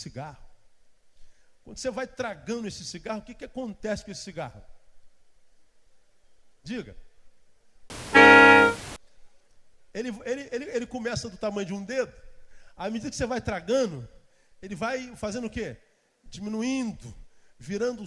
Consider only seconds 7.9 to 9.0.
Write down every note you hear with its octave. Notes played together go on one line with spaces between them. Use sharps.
G#2 C#4 A#4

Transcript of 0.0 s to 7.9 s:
cigarro. Quando você vai tragando esse cigarro, o que, que acontece com esse cigarro? Diga.